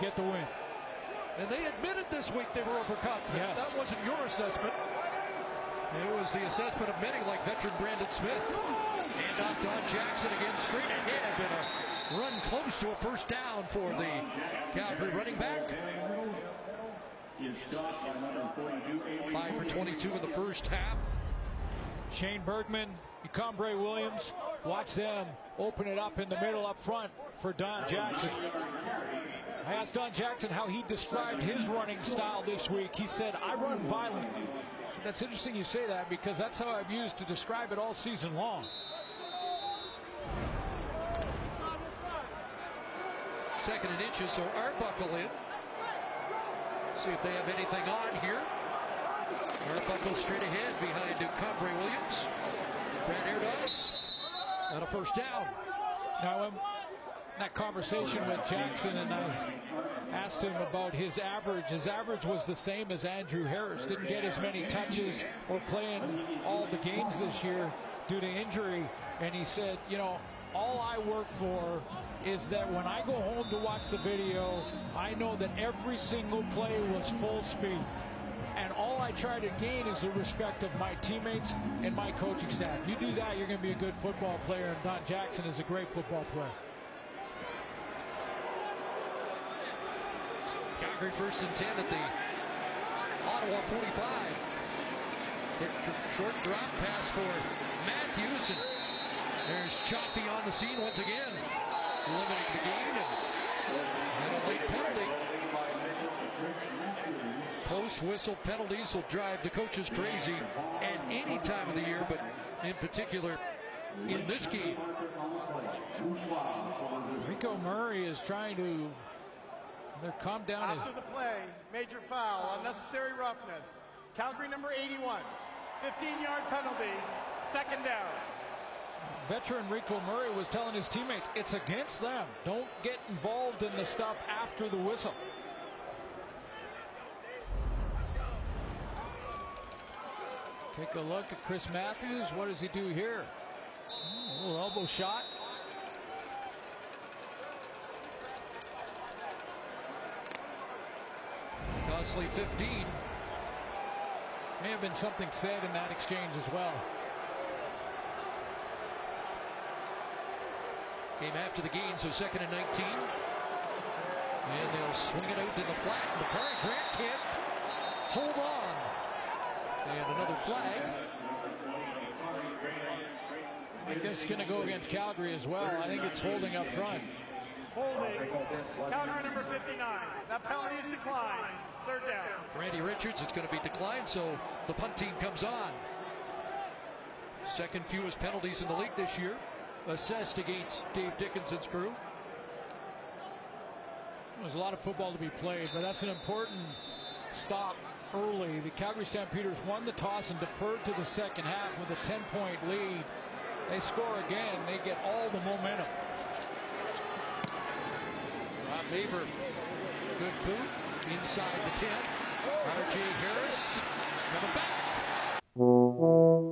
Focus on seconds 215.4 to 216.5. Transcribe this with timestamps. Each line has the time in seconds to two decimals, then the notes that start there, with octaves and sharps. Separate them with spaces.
215.58 B2
216.00 E3